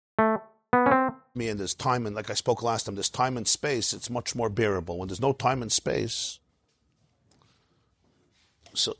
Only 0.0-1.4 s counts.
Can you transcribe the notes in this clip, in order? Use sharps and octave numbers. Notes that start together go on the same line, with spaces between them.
A3
B3
C#4
C4